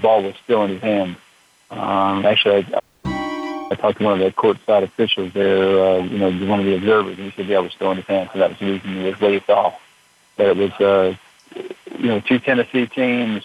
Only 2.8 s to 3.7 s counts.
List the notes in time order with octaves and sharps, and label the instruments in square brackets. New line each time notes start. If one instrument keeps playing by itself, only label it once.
[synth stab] C2 [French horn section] D4 D#4 F4 [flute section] G5 C#6 [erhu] B5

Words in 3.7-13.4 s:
I talked to one of the courtside officials there, uh, you know, one of the observers, and he said, yeah, was still in his hand, so that was the reason it was waved off. But it was, uh, you know, two Tennessee teams,